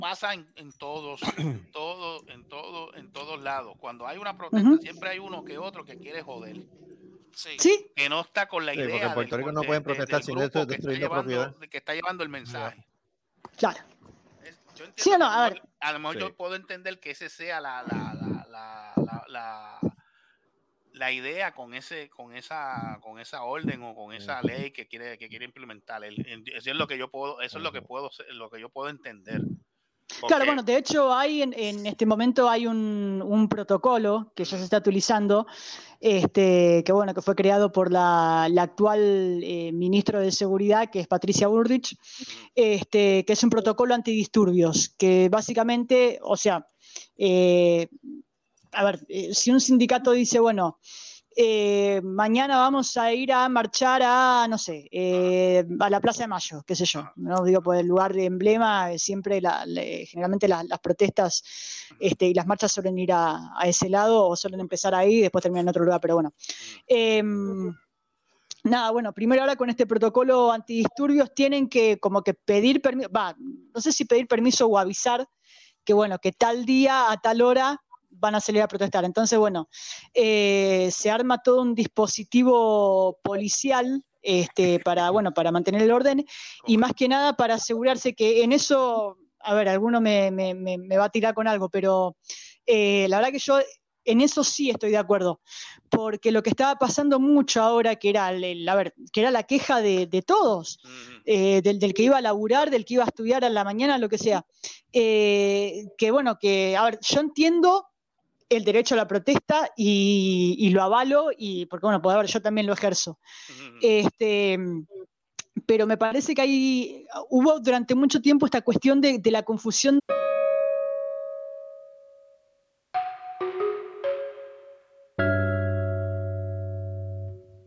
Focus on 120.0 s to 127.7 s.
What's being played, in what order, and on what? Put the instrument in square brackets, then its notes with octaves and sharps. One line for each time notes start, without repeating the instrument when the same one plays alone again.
[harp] C#5 D#5
[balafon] F#5
F#4
G#4
C#5
[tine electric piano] G2 F#4 C#5 E5 F6 G#6